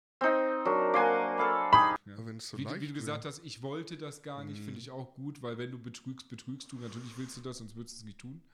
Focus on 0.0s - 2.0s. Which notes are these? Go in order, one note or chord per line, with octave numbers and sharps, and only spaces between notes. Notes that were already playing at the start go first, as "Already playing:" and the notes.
C4 D#4
F#3 D4 A#4
A#3 F#4 F#5 G#5 C6 D6
A4 F5 B5
D#4 G4 G#4 B5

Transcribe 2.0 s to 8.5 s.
Ja. So wie, wie, du gesagt hast, ich wollte das gar nicht, mhm. finde ich auch gut, weil wenn du betrügst, betrügst du. Natürlich willst du das, sonst würdest du es nicht tun.